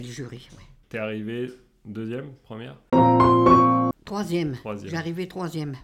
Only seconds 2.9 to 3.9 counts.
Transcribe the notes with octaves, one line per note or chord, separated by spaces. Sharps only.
A#2 F3 C4 A#5
C6
A#2 F3 C4 C#6